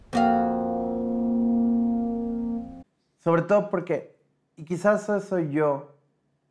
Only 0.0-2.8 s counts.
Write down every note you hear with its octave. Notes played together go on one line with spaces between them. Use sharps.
F2 A#3 F#4 F5